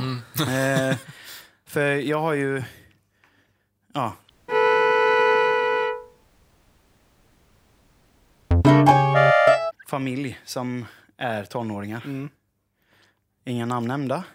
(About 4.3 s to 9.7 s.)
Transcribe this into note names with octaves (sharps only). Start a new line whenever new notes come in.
A4 B4
F2
C#3 G3 A3 A#3 D4
G4 C5 C#5 G5 G#5 C#6
D5 D#5 F5
E5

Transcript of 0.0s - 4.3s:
Mm. Eh, för jag har ju ja,